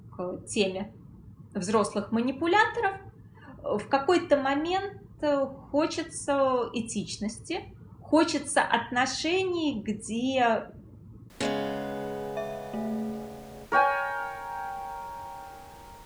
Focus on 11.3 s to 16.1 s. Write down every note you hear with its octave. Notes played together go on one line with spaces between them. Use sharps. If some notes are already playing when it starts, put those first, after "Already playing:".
C#3 G#3 B3
E5
A3
A#4 C#5 G5 G#5